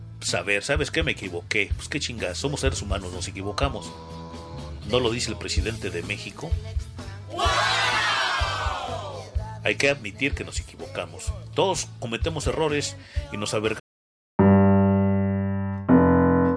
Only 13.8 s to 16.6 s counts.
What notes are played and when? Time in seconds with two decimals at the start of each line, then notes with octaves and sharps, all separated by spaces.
14.39 G2
15.89 F1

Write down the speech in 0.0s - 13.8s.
saber, ¿sabes qué? Me equivoqué. Pues qué chingas, somos seres humanos, nos equivocamos. ¿No lo dice el presidente de México? Hay que admitir que nos equivocamos. Todos cometemos errores y nos,